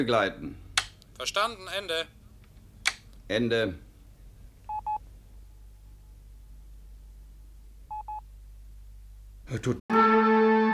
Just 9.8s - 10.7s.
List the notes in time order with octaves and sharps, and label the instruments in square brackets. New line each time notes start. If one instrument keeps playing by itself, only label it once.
[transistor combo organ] A3 [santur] G#4 A4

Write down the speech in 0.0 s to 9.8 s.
begleiten. Verstanden, Ende. Ende. Tut